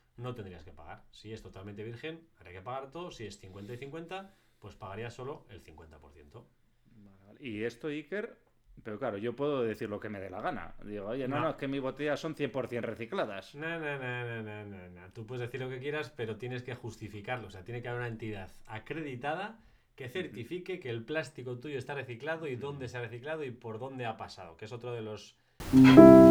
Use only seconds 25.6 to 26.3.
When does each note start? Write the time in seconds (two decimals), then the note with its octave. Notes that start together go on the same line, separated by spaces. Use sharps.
25.73 C3
25.97 G3 E4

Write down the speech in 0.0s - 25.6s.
no tendrías que pagar. Si es totalmente virgen, habría que pagar todo. Si es 50 y 50, pues pagarías solo el 50%. Vale, vale. Y esto, Iker, pero claro, yo puedo decir lo que me dé la gana. Digo, oye, no, No. no, es que mis botellas son 100% recicladas. No, no, no, no, no, no, no. Tú puedes decir lo que quieras, pero tienes que justificarlo. O sea, tiene que haber una entidad acreditada que certifique que el plástico tuyo está reciclado y dónde se ha reciclado y por dónde ha pasado. Que es otro de los